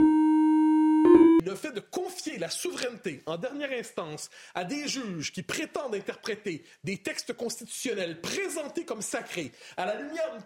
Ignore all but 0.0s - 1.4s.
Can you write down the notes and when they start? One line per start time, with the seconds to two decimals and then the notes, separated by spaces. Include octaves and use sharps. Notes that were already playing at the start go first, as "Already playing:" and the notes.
Already playing: D#4
1.05 F4
1.15 E4